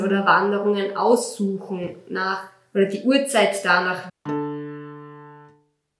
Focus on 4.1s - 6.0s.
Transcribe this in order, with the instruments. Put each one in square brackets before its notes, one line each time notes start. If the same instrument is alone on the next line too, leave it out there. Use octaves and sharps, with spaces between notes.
[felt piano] D3 A4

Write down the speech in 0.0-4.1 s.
oder Wanderungen aussuchen nach oder die Uhrzeit danach